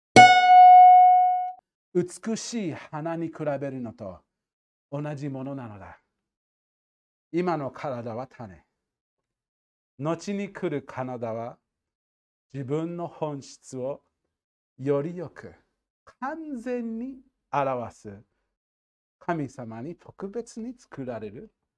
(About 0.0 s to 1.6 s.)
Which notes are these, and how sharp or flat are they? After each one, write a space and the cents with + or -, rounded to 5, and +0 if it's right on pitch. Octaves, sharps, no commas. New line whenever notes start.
F#5 -25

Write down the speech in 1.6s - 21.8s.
美しい花に比べるのと同じものなのだ。今の体は種。後に来る体は自分の本質をよりよく完全に表す神様に特別に作られる